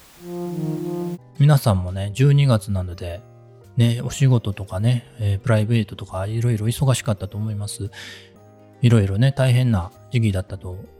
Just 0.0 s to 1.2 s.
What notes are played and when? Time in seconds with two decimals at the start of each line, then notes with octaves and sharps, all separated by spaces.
0.19 F3
0.48 D#3
0.76 F3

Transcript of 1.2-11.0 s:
皆さんもね、12月なので、ね、お仕事とかね、えープライベートとかいろいろ忙しかったと思います。いろいろね、大変な時期だったと